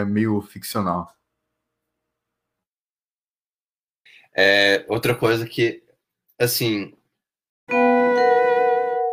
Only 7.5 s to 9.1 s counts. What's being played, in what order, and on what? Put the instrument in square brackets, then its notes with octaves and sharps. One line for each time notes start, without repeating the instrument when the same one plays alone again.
[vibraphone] B3 F5 G5 [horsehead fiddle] B4
[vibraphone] A#4 F#5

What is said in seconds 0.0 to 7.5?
Meio ficcional. É, outra coisa que, assim,